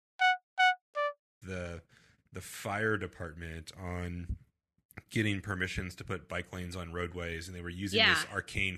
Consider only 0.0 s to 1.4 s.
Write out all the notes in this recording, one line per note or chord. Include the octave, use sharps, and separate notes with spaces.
F#5
F#5
D5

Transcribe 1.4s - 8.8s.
the the fire department on getting permissions to put bike lanes on roadways and they were using Yeah. this arcane